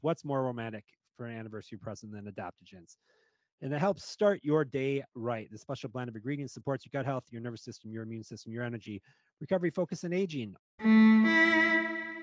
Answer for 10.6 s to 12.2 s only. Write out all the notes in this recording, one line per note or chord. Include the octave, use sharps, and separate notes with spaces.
A3
E4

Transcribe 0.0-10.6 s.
What's more romantic for an anniversary present than adaptogens? And it helps start your day right. The special blend of ingredients supports your gut health, your nervous system, your immune system, your energy, recovery, focus, and aging.